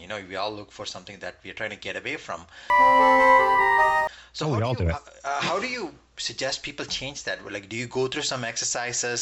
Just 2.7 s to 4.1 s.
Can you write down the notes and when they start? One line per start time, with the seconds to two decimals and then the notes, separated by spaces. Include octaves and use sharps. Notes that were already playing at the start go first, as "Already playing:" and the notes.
Already playing: D5 B5
2.79 C4
2.99 A4
3.18 C5 B5
3.39 G4 B5
3.59 G4 A#5
3.78 D#5 A#5